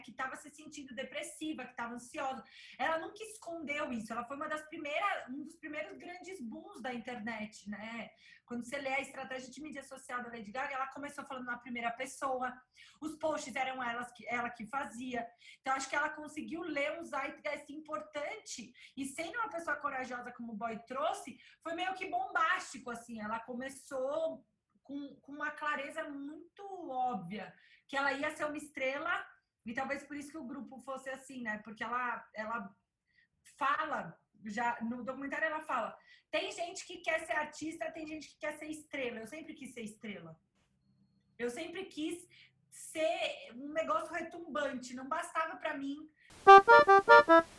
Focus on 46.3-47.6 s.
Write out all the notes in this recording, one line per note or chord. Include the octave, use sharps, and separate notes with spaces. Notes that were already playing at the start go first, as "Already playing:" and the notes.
G4
A#4 D5
G4
A#4 D5
E4